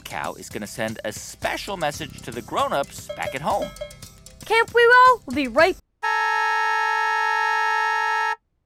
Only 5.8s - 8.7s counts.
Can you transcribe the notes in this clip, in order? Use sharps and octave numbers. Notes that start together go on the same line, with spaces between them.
A4 G#5 A#5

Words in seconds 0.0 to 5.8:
Cow is going to send a special message to the grown ups back at home. Camp WeWow will be right